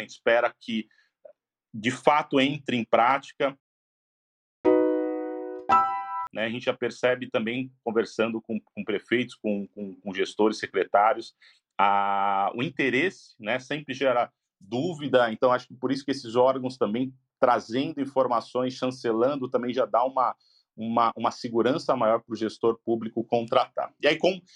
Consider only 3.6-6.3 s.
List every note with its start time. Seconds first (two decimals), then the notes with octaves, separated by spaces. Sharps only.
4.65 D#4 F#4 B4
5.69 G5 B5 E6